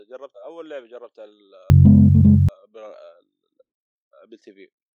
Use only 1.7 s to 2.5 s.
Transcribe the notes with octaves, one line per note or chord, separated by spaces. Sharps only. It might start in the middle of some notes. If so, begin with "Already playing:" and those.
Already playing: F#2 C#3
G#3 B3
A3
G#3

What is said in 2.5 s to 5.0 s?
ب- Apple TV.